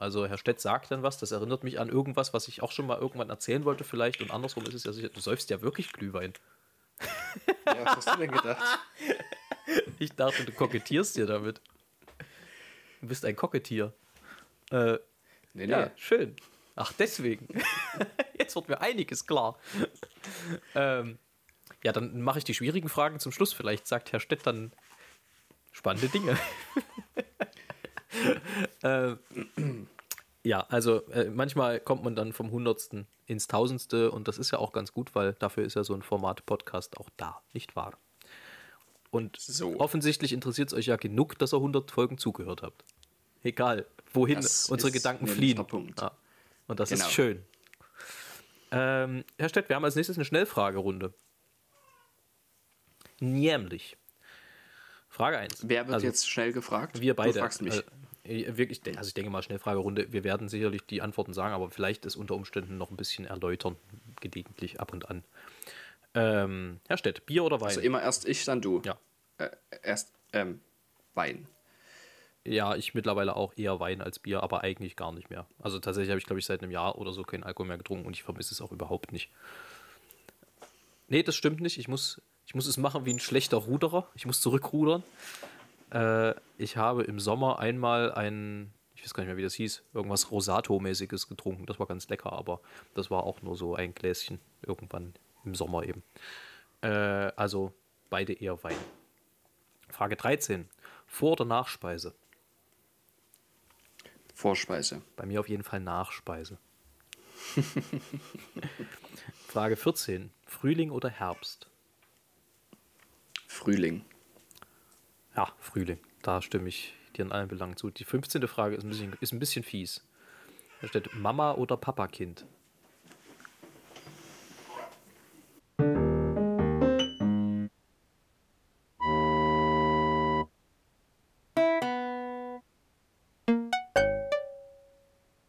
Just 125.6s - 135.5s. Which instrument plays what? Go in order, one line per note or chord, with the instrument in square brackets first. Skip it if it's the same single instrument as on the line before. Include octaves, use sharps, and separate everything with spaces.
[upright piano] D3
D#1
G#3
D#2
C4
F#7
G#2
[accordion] D#2 B5
[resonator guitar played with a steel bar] E4
B3
[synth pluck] A#3
F#5
[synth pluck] G#1 F#6 G6 [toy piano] C#5 G5
[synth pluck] D5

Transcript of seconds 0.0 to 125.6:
Also Herr Stett sagt dann was, das erinnert mich an irgendwas, was ich auch schon mal irgendwann erzählen wollte vielleicht. Und andersrum ist es ja sicher, du säufst ja wirklich Glühwein. ja, was hast du denn gedacht? Ich dachte, du kokettierst dir damit. Du bist ein Kokketier. Äh, Nee, nee. ja, schön. Ach, deswegen. Jetzt wird mir einiges klar. ähm, ja, dann mache ich die schwierigen Fragen zum Schluss. Vielleicht sagt Herr Stett dann spannende Dinge. äh, ja, also äh, manchmal kommt man dann vom Hundertsten ins Tausendste und das ist ja auch ganz gut, weil dafür ist ja so ein Format Podcast auch da, nicht wahr? Und So. offensichtlich interessiert es euch ja genug, dass ihr 100 Folgen zugehört habt. Egal, wohin Das unsere Gedanken fliehen. Ja. Und das Genau. ist schön. Ähm, Herr Stett, wir haben als nächstes eine Schnellfragerunde. Nämlich. Frage 1. Wer wird jetzt schnell gefragt? Wir beide. Du fragst mich. Äh, wirklich, also ich denke mal, Schnellfragerunde. Wir werden sicherlich die Antworten sagen, aber vielleicht ist unter Umständen noch ein bisschen erläutern, gelegentlich ab und an. Ähm, Herr Stett, Bier oder Wein? also immer erst ich, dann du. ja. Äh, erst ähm, Wein. Ja, ich mittlerweile auch eher Wein als Bier, aber eigentlich gar nicht mehr. Also tatsächlich habe ich, glaube ich, seit einem Jahr oder so keinen Alkohol mehr getrunken und ich vermisse es auch überhaupt nicht. Nee, das stimmt nicht. Ich muss, ich muss es machen wie ein schlechter Ruderer. Ich muss zurückrudern. Äh, ich habe im Sommer einmal ein, ich weiß gar nicht mehr, wie das hieß, irgendwas Rosato-mäßiges getrunken. Das war ganz lecker, aber das war auch nur so ein Gläschen irgendwann im Sommer eben. Äh, also beide eher Wein. Frage 13. Vor- oder Nachspeise? Vorspeise. Bei mir auf jeden Fall Nachspeise. Frage 14. Frühling oder Herbst? Frühling. Ja, Frühling. Da stimme ich dir in allen Belangen zu. Die 15. Frage ist ein bisschen, ist ein bisschen fies. Da steht Mama oder Papakind.